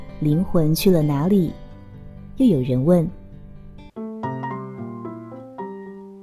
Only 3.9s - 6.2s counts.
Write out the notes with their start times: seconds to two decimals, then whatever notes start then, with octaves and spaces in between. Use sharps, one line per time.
3.96 A3
4.23 C3 A#5
4.43 A#5
4.50 G3 C6
4.78 A#2
5.05 E4
5.31 C4
5.58 G3 A#5
5.86 G3